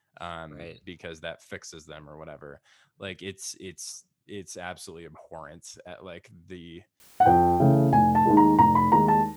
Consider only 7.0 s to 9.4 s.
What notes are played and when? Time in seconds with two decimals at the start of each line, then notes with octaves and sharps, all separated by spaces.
7.20 F#5
7.26 F2 G5
7.60 C#3 E3 A3
7.92 F1 G#5
8.15 A5
8.25 D#2 D#3 G#3
8.37 A#5
8.59 F1 A#5
8.75 B5
8.92 D#2 D#3 G#3 A#5
9.08 A5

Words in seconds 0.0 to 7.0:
um Right. because that fixes them or whatever like it's it's it's absolutely abhorrent at like the